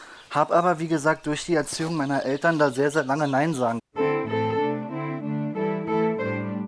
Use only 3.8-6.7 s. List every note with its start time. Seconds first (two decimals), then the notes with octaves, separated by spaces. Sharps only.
3.96 D3 C4 E4 A4
4.27 A2 E3 C4 A4
4.59 C3 A3 D4
4.91 D3 C4 E4
5.23 D3 A3 D4
5.54 E3 G3 E4 A4
5.86 E3 A3 E4 A4
6.18 A2 G3 D4 C5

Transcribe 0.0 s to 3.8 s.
Habe aber, wie gesagt, durch die Erziehung meiner Eltern da sehr, sehr lange Nein sagen